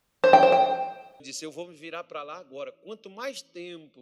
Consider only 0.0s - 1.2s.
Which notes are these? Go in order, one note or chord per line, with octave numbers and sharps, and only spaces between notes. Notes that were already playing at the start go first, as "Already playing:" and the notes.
C5
G5
C5
G5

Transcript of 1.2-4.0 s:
disse, eu vou me virar para lá agora. Quanto mais tempo